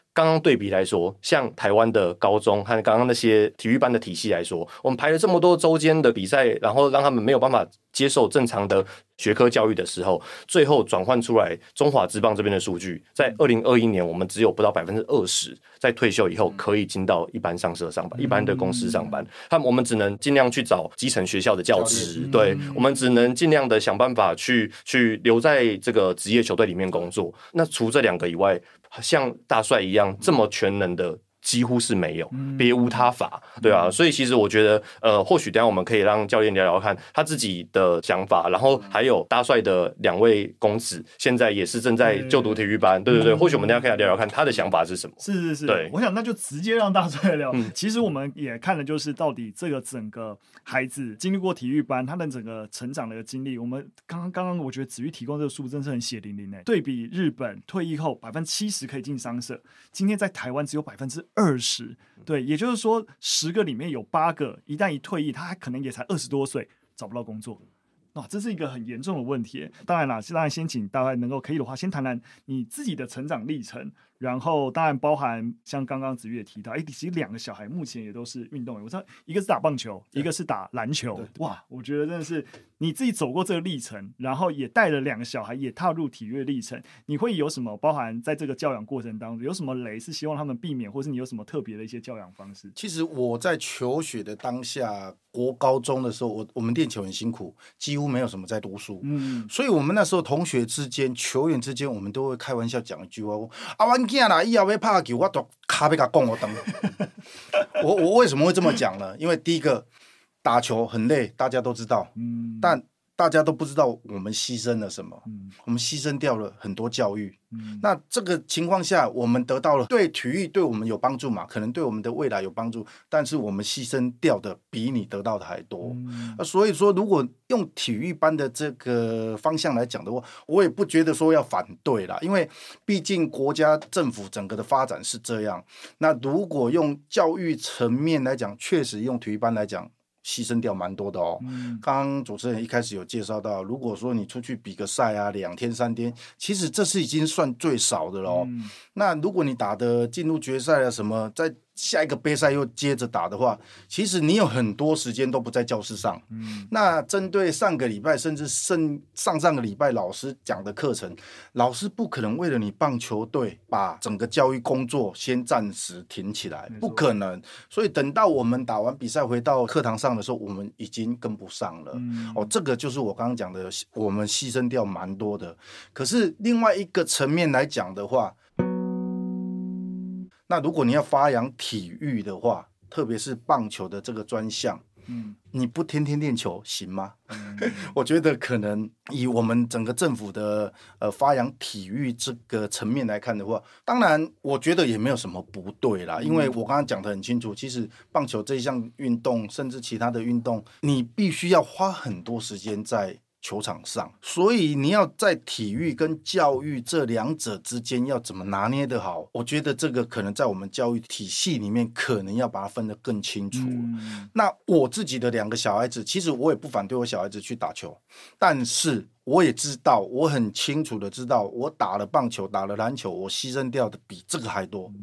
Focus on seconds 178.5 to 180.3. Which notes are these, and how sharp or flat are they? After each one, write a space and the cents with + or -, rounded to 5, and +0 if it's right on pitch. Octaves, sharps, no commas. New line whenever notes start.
F#3 +0 B3 +10